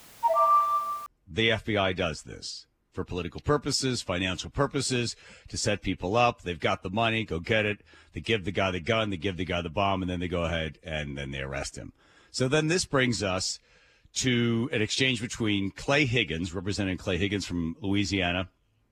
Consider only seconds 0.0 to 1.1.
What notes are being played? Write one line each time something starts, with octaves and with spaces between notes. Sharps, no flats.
A#5
E5
D6